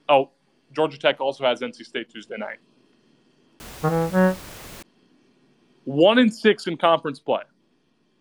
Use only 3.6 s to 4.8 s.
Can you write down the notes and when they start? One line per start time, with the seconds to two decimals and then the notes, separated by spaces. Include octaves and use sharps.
3.84 D#3
3.89 E3
4.12 F#3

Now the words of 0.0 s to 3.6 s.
Oh, Georgia Tech also has NC State Tuesday night.